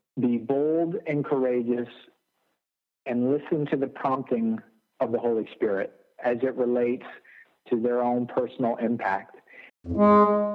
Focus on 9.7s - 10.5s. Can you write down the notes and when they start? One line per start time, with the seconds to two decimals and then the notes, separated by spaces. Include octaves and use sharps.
9.87 F2
9.92 A2
9.97 G#3